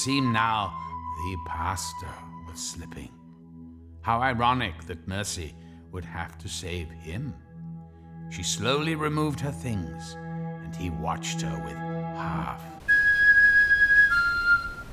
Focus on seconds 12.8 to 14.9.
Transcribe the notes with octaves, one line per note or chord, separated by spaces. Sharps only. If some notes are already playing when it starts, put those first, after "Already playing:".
G#6
F6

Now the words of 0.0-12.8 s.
seemed now the pastor was slipping. How ironic that Mercy would have to save him. She slowly removed her things, and he watched her with half